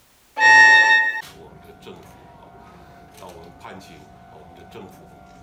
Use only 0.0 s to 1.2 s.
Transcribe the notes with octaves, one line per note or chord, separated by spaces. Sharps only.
A5 A#6